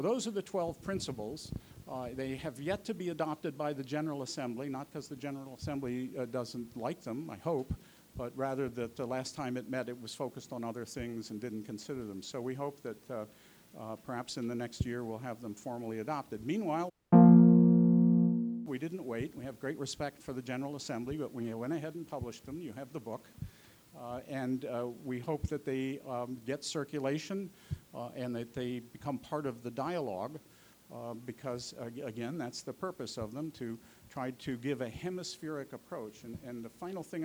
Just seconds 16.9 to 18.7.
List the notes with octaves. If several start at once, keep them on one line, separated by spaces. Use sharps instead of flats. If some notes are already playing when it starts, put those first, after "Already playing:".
F3 A#3